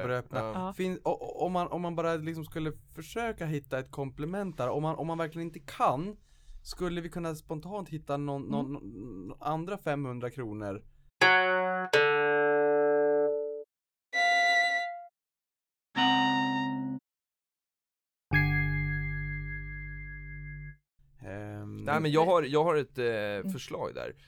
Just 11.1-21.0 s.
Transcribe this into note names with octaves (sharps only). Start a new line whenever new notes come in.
F#3
D3
F5 B6
C#2 C4 F#5 A#5
G1 D3 G#6 C7